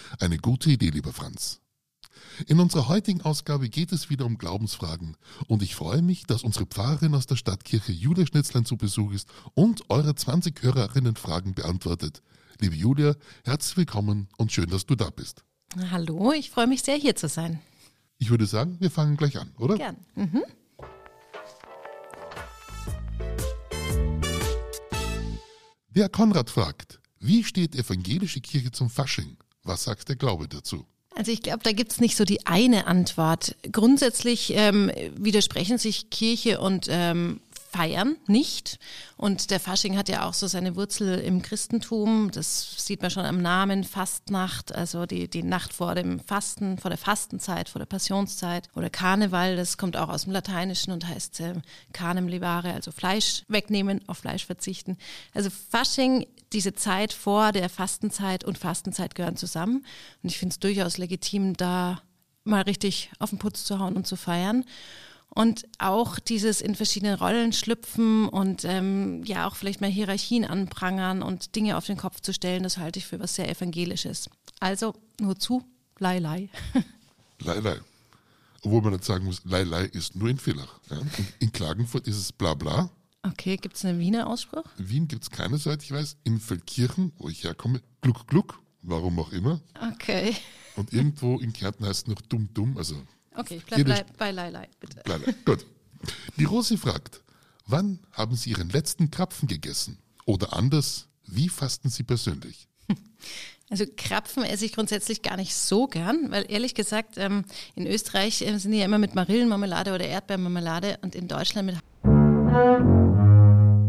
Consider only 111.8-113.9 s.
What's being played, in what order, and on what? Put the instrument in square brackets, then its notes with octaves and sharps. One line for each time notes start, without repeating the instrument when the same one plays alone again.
[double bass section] D2
B3
F#1
G#2